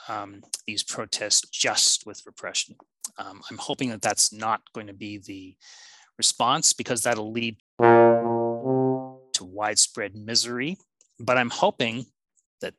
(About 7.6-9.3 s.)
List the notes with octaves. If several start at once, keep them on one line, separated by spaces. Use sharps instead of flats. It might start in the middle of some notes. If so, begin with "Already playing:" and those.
A#2
A#2
C3